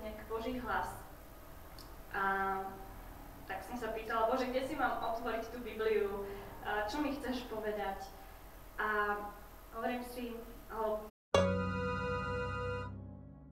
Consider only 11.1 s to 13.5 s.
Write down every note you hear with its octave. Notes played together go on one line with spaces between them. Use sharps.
G1 C2 F#2 C#4 B4 C#5 D#6 F6